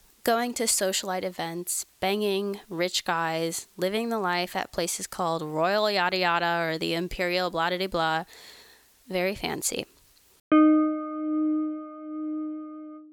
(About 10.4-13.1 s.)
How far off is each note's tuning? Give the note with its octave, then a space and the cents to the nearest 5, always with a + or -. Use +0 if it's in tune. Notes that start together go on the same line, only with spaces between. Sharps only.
D#4 -20